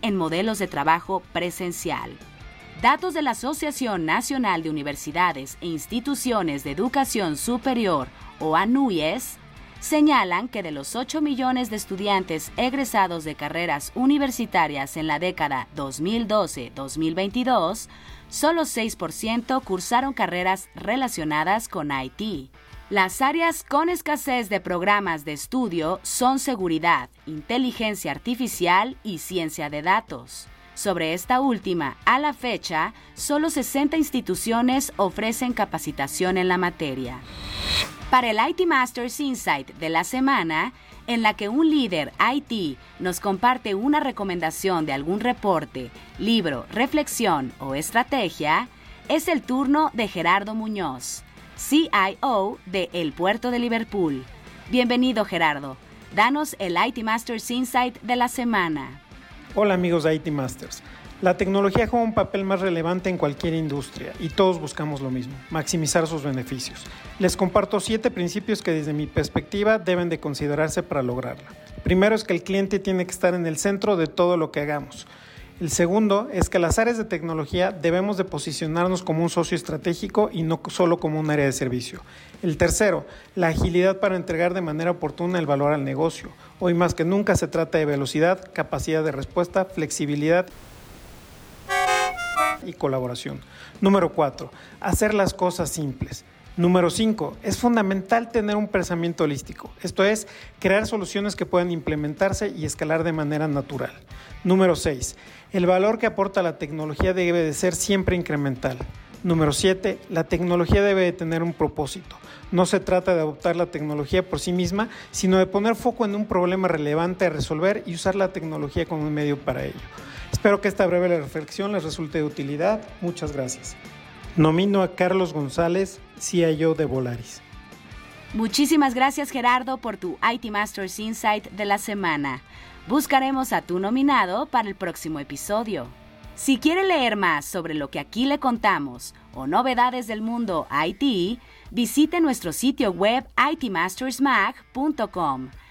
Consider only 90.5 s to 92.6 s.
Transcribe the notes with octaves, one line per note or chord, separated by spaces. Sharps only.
G4 C#5 F#5
F#4 G#4 C5
F5
D#4 E5 F#5 D6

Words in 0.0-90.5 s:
en modelos de trabajo presencial. Datos de la Asociación Nacional de Universidades e Instituciones de Educación Superior, o ANUYES, señalan que de los 8 millones de estudiantes egresados de carreras universitarias en la década 2012-2022, solo 6% cursaron carreras relacionadas con IT. Las áreas con escasez de programas de estudio son seguridad, inteligencia artificial y ciencia de datos. Sobre esta última, a la fecha, solo 60 instituciones ofrecen capacitación en la materia. Para el IT Masters Insight de la semana, en la que un líder IT nos comparte una recomendación de algún reporte, libro, reflexión o estrategia, es el turno de Gerardo Muñoz, CIO de El Puerto de Liverpool. Bienvenido Gerardo. Danos el IT Masters Insight de la semana. Hola amigos de IT Masters. La tecnología juega un papel más relevante en cualquier industria y todos buscamos lo mismo, maximizar sus beneficios. Les comparto siete principios que desde mi perspectiva deben de considerarse para lograrla. Primero es que el cliente tiene que estar en el centro de todo lo que hagamos. El segundo es que las áreas de tecnología debemos de posicionarnos como un socio estratégico y no solo como un área de servicio. El tercero, la agilidad para entregar de manera oportuna el valor al negocio. Hoy más que nunca se trata de velocidad, capacidad de respuesta, flexibilidad